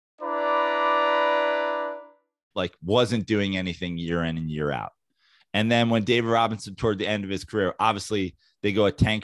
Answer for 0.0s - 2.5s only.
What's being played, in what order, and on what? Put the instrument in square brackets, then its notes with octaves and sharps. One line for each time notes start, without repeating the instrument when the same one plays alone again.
[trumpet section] D4 E4 B4 D5 A#5